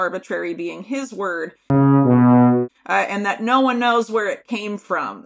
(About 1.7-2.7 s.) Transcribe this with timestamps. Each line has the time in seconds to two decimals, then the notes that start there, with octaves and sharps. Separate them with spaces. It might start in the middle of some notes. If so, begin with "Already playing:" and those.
Already playing: C#3
2.05 B2